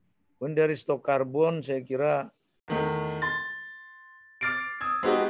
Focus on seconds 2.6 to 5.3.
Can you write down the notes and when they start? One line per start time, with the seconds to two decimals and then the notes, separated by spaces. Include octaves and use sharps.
2.68 E2 D#3 A3
3.22 C6 A6
4.41 D6 F6 A6 C7 D7
4.81 D#6 E6 G#6
5.03 G#3 B3 D#4 F#4 G4